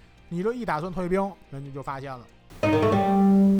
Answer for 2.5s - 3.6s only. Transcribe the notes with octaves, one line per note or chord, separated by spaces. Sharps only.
D#4
D#3
A3
G3